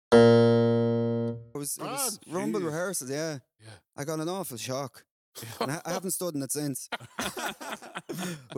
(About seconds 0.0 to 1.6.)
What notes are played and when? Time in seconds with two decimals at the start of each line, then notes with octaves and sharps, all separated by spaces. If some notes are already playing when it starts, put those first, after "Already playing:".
0.12 A#2